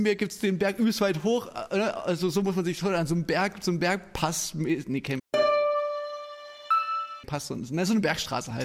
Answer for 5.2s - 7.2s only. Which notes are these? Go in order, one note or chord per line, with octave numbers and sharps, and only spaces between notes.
D5
E6